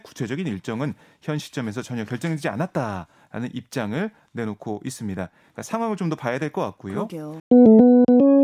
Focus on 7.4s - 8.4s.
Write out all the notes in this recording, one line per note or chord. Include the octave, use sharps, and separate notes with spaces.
B3
A3
B3
B3
C#4